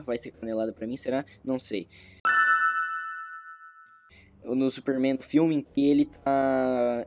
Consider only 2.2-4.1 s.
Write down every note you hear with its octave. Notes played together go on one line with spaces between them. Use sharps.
E6 F#6 A6